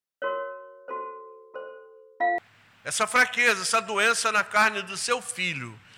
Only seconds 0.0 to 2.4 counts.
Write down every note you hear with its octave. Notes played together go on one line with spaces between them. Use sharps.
F#4 A#4 C#5
F#4 A4 C5
F#4 A4 C5
F4 A4 F5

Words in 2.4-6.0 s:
essa fraqueza, essa doença na carne do seu filho.